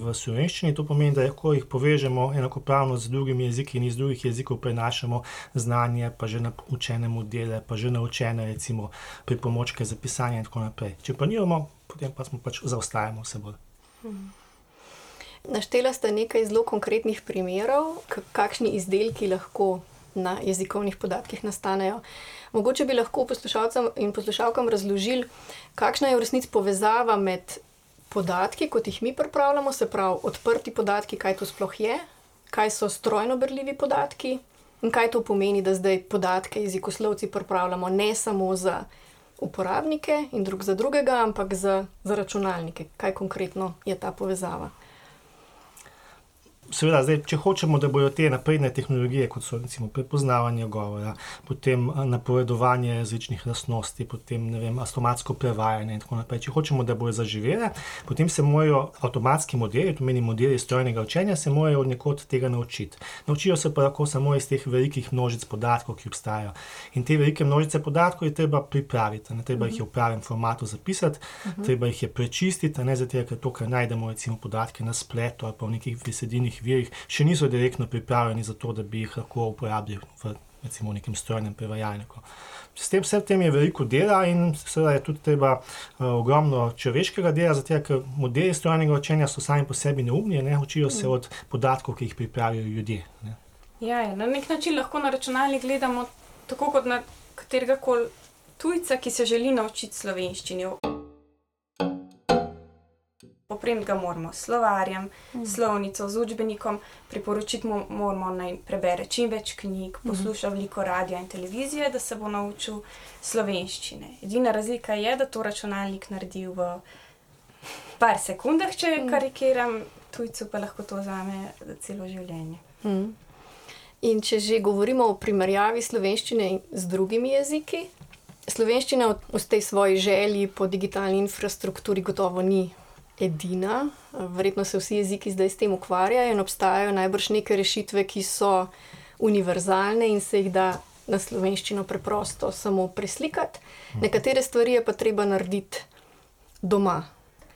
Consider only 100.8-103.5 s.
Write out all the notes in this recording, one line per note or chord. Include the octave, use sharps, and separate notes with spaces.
D2
F#2
E2 A#3 C4 F4 F5